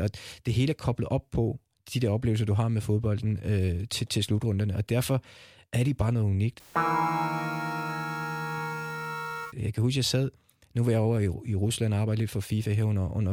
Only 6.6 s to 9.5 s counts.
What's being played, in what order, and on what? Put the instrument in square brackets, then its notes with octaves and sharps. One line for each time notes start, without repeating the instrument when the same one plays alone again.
[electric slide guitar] D#3 A#3 [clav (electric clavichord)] E3 [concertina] A#4 C#6 E6 [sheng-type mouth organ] G#5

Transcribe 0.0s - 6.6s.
Og det hele er koblet op på de der oplevelser, du har med fodbolden øh, til, til slutrunderne. Og derfor er de bare noget unikt.